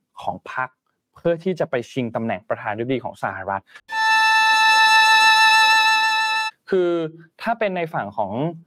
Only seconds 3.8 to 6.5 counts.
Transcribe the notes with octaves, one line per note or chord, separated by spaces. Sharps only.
A5 E6